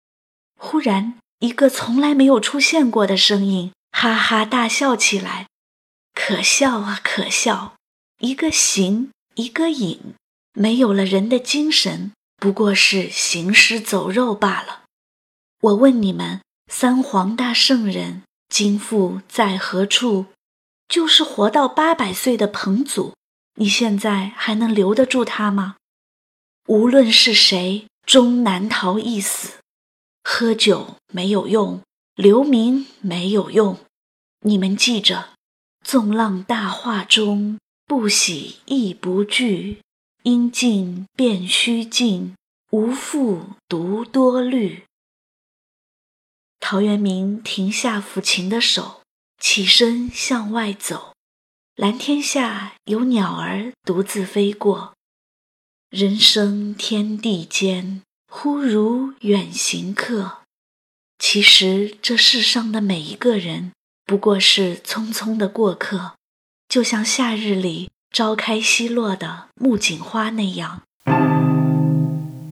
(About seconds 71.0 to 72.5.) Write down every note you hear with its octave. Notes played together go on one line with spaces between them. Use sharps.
C3 D#3 A5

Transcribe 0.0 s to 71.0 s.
忽然，一个从来没有出现过的声音哈哈大笑起来，可笑啊，可笑！一个形，一个影，没有了人的精神，不过是行尸走肉罢了。我问你们，三皇大圣人今复在何处？就是活到八百岁的彭祖。你现在还能留得住他吗？无论是谁，终难逃一死。喝酒没有用，留名没有用。你们记着：纵浪大化中，不喜亦不惧。应尽便须尽，无复独多虑。陶渊明停下抚琴的手，起身向外走。蓝天下有鸟儿独自飞过，人生天地间，忽如远行客。其实这世上的每一个人，不过是匆匆的过客，就像夏日里朝开夕落的木槿花那样，